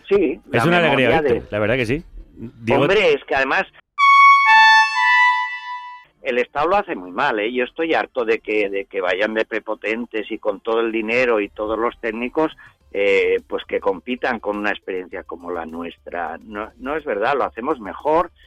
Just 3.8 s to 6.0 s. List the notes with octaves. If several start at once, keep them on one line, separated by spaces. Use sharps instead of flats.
C#6
A5
B5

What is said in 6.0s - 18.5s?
el Estado lo hace muy mal, ¿eh? Yo estoy harto de que, de que vayan de prepotentes y con todo el dinero y todos los técnicos, eh, pues que compitan con una experiencia como la nuestra. No, no es verdad, lo hacemos mejor